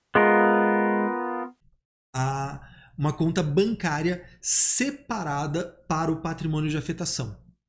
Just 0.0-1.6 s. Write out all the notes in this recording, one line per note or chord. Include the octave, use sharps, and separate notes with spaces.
G#3 B3 F4 A#4